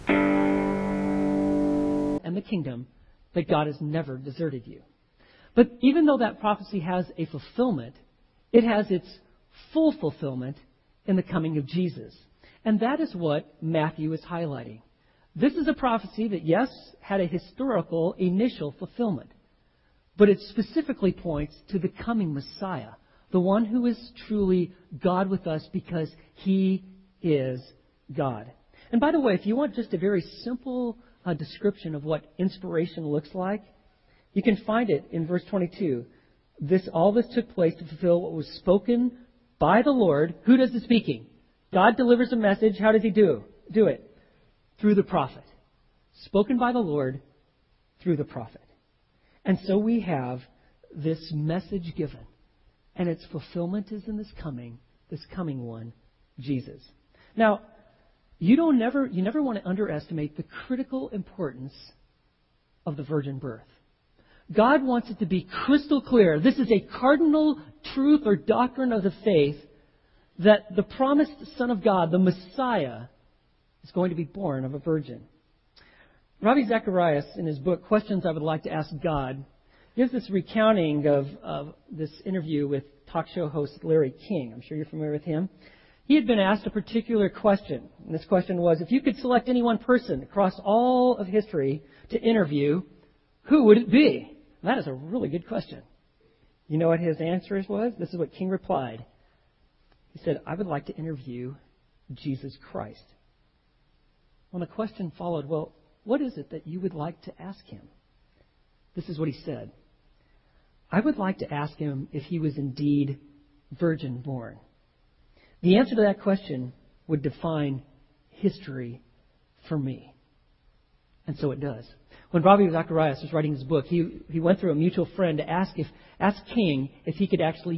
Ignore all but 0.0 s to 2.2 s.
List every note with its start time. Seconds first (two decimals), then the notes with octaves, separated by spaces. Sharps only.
0.09 G2 D3 G3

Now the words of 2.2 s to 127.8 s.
and the kingdom that God has never deserted you. But even though that prophecy has a fulfillment, it has its full fulfillment in the coming of Jesus. And that is what Matthew is highlighting. This is a prophecy that, yes, had a historical initial fulfillment, but it specifically points to the coming Messiah, the one who is truly God with us because he is God. And by the way, if you want just a very simple a description of what inspiration looks like, you can find it in verse 22. This, all this took place to fulfill what was spoken by the Lord. Who does the speaking? God delivers a message. How does he do, do it? Through the prophet. Spoken by the Lord through the prophet. And so we have this message given. And its fulfillment is in this coming, this coming one, Jesus. Now, you don't never you never want to underestimate the critical importance of the virgin birth. God wants it to be crystal clear. This is a cardinal truth or doctrine of the faith that the promised Son of God, the Messiah, is going to be born of a virgin. Ravi Zacharias, in his book Questions I Would Like to Ask God, gives this recounting of, of this interview with talk show host Larry King. I'm sure you're familiar with him. He had been asked a particular question. And this question was if you could select any one person across all of history to interview, who would it be? And that is a really good question. You know what his answer was? This is what King replied. He said, I would like to interview Jesus Christ. When the question followed, well, what is it that you would like to ask him? This is what he said. I would like to ask him if he was indeed virgin born. The answer to that question would define history for me. And so it does. When Ravi Zacharias was writing his book, he, he went through a mutual friend to ask if ask King if he could actually